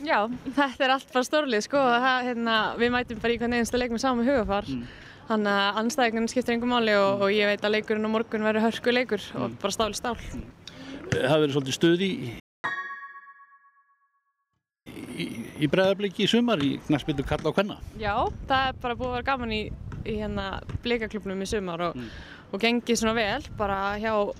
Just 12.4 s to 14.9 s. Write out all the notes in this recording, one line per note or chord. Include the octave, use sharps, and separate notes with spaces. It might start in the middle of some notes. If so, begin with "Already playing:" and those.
C#6 G#6 A#6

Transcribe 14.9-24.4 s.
í, í breðabliki í sumar í knastbyrdu kalla og hvenna. Já, það er bara búið að vera gaman í, í hérna blikaklubnum í sumar og, og gengið svona vel bara hjá